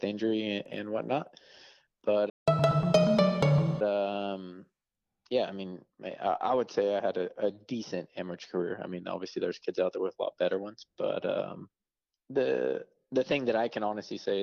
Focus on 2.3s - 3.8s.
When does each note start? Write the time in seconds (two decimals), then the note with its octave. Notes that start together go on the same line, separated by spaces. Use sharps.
2.48 D#3 E5
2.59 D3 E5
2.71 D#3
2.83 F3
2.94 F3 D#5
3.07 A3
3.18 F#3 D5
3.42 D3 C#5
3.58 E3